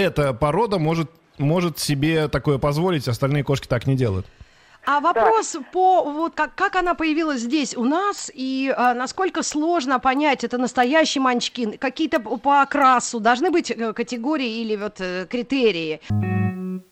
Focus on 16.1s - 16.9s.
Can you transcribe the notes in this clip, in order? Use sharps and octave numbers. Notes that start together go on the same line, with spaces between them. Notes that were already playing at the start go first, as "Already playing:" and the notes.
Already playing: G#2
F#3 F#4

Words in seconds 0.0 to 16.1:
эта порода может может себе такое позволить, остальные кошки так не делают. А вопрос по вот как, как она появилась здесь у нас и а, насколько сложно понять, это настоящий манчкин, какие-то по окрасу должны быть э, категории или вот э, критерии,